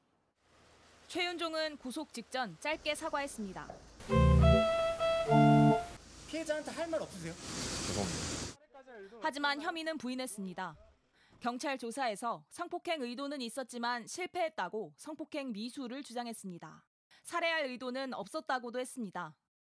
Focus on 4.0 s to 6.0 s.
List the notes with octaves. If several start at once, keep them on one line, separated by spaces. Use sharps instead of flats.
D2 C3 E3 C5
E5
E5
D3 A3 D4 F5